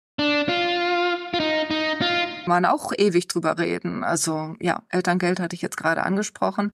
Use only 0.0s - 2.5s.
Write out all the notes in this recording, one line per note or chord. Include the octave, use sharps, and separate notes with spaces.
D4
F4
F4
D#4
D#4
F4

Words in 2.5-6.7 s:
man auch ewig drüber reden. Also ja, Elterngeld hatte ich jetzt gerade angesprochen.